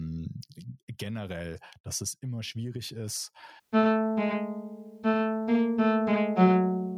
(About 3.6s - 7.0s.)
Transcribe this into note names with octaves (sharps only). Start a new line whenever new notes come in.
A3
G#3
A3
A#3
A3
G#3
F#3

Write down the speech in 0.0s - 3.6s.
generell, dass es immer schwierig ist,